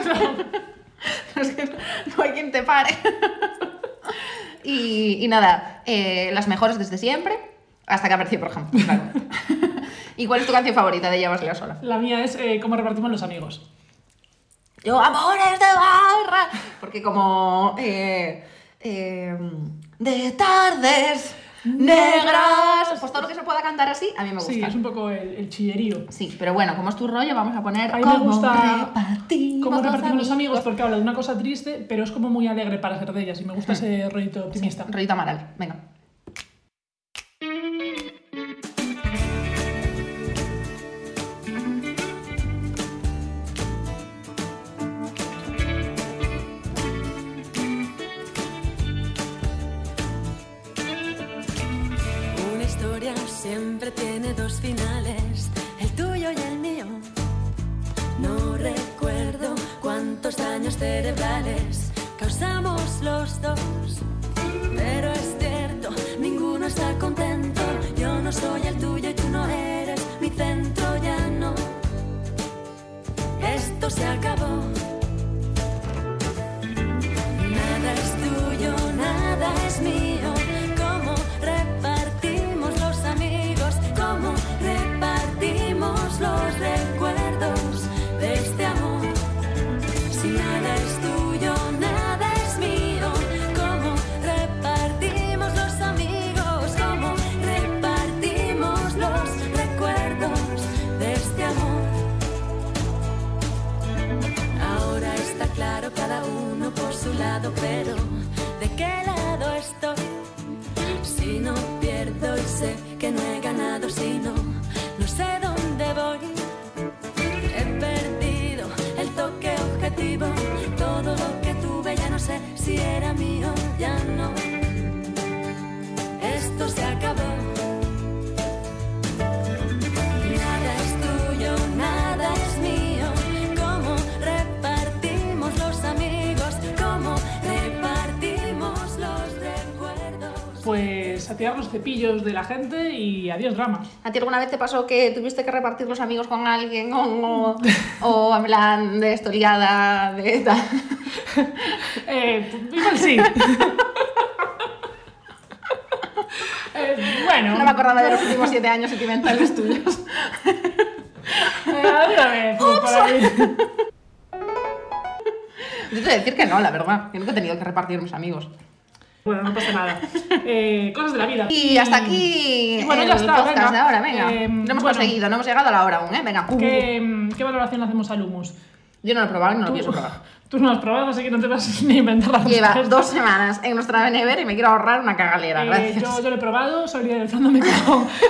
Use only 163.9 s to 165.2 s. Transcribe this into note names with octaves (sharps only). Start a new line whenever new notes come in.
F#4
G#4
A4
B4
A4 C#5
G#5 B5
F#5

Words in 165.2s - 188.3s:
Yo te voy a decir que no, la verdad. Yo nunca he tenido que repartir mis amigos. Bueno, no pasa nada. Eh, cosas de la vida. Y hasta aquí Y bueno, el ya está, podcast venga. de ahora, venga. Eh, no hemos bueno. conseguido, no hemos llegado a la hora aún, ¿eh? Venga. ¿Qué, ¿Qué valoración le hacemos al humus? Yo no lo he probado no lo pienso probar. tú no lo has probado, así que no te vas ni a inventar la Lleva respuesta. dos semanas en nuestra nevera y me quiero ahorrar una cagalera. Eh, Gracias. yo, yo lo he probado, solidarizándome con,